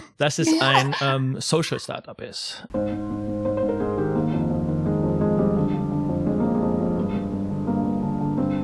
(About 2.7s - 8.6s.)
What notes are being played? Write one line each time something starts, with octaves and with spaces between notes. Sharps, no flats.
G#2 C5
G#2
G#2
G#2
G#2 C5
C5
G#2
A#4
G#2 G#4
D#3 G4
D#3 A#3
F2
F2
D#3
D#3 G#3
F2
F2 G#3
F2 G3
D3
D3
D3
F2
F2 G#3
F2 A#3
G#3
F2
F2
G2
G2
G2
D3
G2 A#3
G2
D3
D3
G2 C4